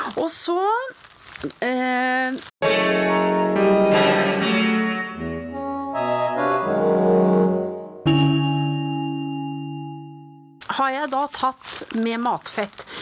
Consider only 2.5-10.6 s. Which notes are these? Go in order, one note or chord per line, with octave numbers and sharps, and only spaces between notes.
F#1 G#3 A3 C#5
A#5
G3 D#5
F#2 D3 F3
F#3 A3 A#6
E2
C#4
B2 D#5 E5 G#5 A#5
C3 D4 B4 C#5 F5
F#2 D#3 F#3 G#3
D3 C#4 E4 G#5 F7